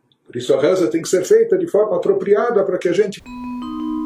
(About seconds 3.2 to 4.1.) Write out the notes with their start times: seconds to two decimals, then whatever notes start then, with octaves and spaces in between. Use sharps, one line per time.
3.26 B3 B5
3.44 B3
3.62 D#4 C6
3.80 D#4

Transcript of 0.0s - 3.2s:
Por isso a reza tem que ser feita de forma apropriada para que a gente